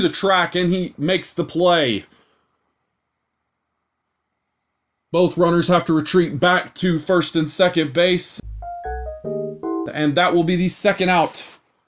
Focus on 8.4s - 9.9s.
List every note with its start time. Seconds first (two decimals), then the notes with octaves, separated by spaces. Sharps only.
8.43 G#1
8.62 F5
8.84 B1 A4 F#5 G#6
9.06 D#5
9.24 D#3 A3 A#3 G4 G#4 D#5
9.63 E4 G4 A4 F#5 C6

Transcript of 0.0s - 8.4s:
the track and he makes the play. Both runners have to retreat back to first and second base,